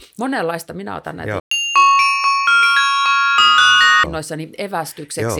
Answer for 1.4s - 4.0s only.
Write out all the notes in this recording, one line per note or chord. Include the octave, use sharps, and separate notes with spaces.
F7
C#6
D7
C#6
F6
D7
G#6
C#6
D#6
F#6
A#6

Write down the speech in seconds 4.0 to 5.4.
innoissani evästykseksi.